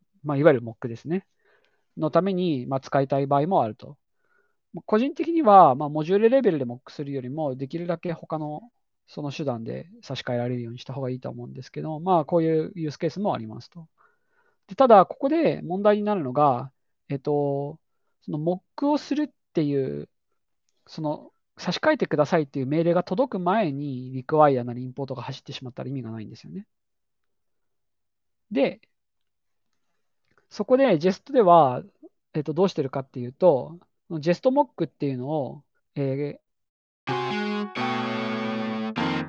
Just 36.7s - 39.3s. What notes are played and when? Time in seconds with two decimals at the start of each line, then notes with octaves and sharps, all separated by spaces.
37.09 C3 F#4 C5 G#5
37.31 G#3
37.77 B2 A3 C#5 G5
38.97 F2 D#3 A#3 C4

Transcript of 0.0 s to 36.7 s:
まあ、いわゆるモックですね。のために、まあ、使いたい場合もあると。個人的には、まあ、モジュールレベルでモックするよりも、できるだけ他のその手段で差し替えられるようにした方がいいと思うんですけど、まあ、こういうユースケースもありますと。でただ、ここで問題になるのが、えっと、そのモックをするっていう、その差し替えてくださいっていう命令が届く前に、リクワイアなりインポートが走ってしまったら意味がないんですよね。で、そこで JEST では、えっと、どうしてるかっていうと、JESTMOCK っていうのを、えー